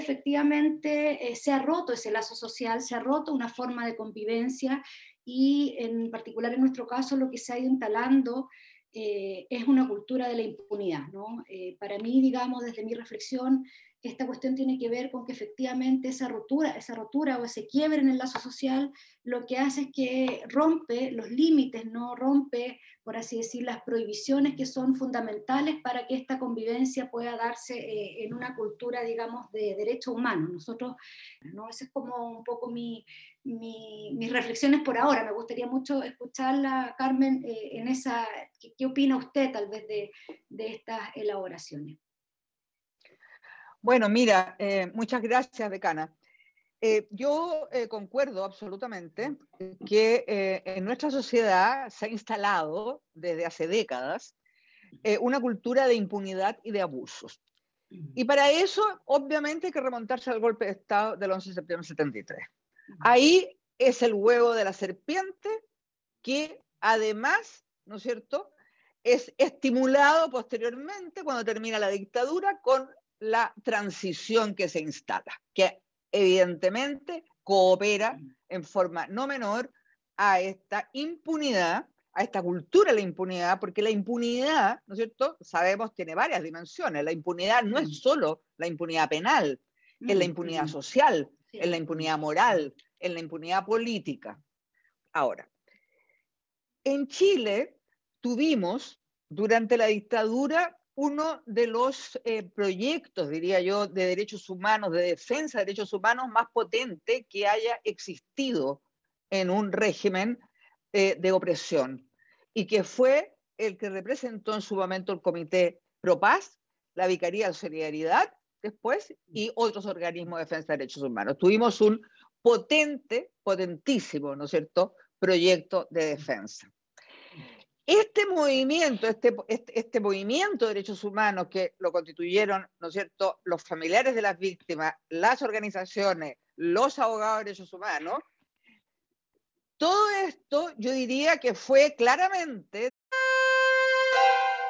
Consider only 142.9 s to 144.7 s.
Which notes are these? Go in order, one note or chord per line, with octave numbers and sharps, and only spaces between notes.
C5
B4 F5 G5